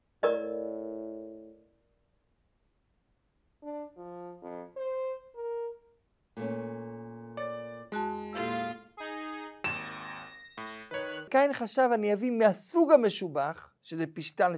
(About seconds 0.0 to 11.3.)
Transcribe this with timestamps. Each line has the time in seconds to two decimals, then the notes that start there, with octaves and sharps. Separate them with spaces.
0.23 A2 A#4 D5 D#5
3.63 D4
3.97 F3
4.42 F2
4.77 C5
5.35 A#4
6.37 A#2 A3 C#4
7.37 C#5 D5 A6
7.92 E2 G#3 F#4 A5
8.33 A#2 E4 F4 G4 A4 F5
8.97 D#4 G#4
9.64 G#1 D#2 A#6 E7
10.58 A2
10.91 D#3 B4 C#5 F#6